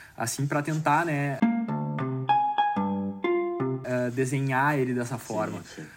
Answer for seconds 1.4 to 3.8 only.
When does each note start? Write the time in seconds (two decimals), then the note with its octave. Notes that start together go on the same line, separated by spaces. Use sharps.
1.42 A#3
1.68 D2
2.00 C3
2.29 G#5
2.58 G#5
2.76 G2
3.24 F4
3.60 C3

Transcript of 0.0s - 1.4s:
assim para tentar, né?